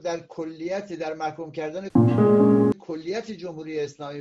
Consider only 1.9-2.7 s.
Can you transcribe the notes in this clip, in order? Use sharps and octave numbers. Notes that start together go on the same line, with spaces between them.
A#2
G#3
C#4